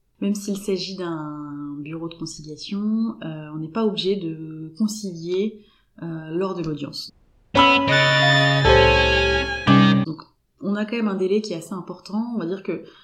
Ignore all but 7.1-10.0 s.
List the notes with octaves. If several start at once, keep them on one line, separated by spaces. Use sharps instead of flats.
B3 C#4 B5 E6
C#3 D#5 F#6 A6 C#7 D7
F5
C2 A2 C#4 G4 A4 C5 G#5
C3 D#3 G3 C#4 D6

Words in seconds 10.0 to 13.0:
Donc on a quand même un délai qui est assez important. On va dire que